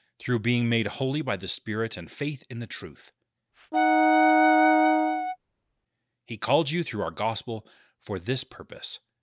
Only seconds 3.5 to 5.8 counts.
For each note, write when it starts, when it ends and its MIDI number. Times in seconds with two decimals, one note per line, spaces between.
3.74 5.26 63
3.74 5.31 78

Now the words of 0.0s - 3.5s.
through being made holy by the Spirit and faith in the truth.